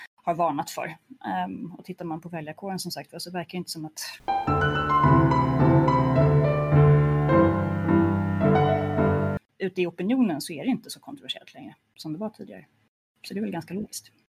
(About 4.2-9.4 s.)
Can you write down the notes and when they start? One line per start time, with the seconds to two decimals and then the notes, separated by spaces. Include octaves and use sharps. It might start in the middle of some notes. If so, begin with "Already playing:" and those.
4.28 G5
4.47 D2 D3 E6
4.61 F#6
4.75 E6
4.89 C6
5.03 D2 C3 E3 B5
5.31 B5
5.59 D2 C3 E3 A5
5.88 B5
6.16 D2 D3 E5
6.44 D5
6.72 D2 D3
7.28 G2 E3 C5
7.85 G2 E3
8.41 G2 D3 E5
8.55 F#5
8.69 E5
8.97 G2 D3 E5